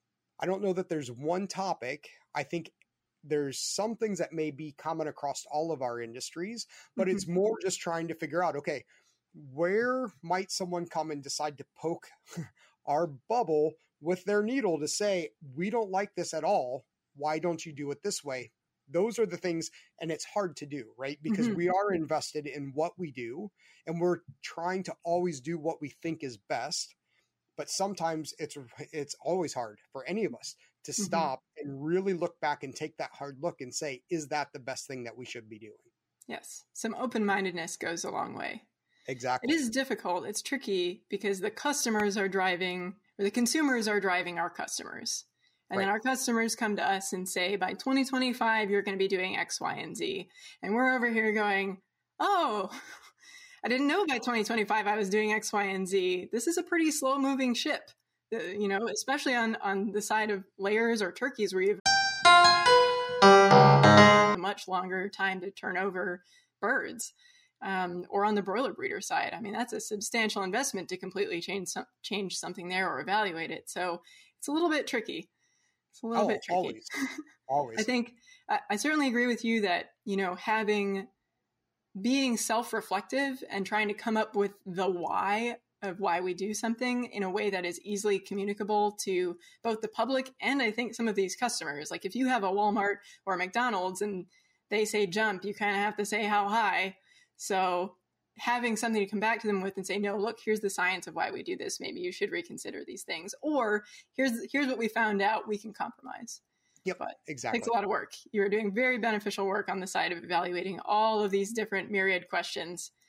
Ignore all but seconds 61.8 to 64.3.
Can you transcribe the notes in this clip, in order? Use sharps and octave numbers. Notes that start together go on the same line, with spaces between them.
G5
F4
G#5
B4
G3
C#2
G#2
G#3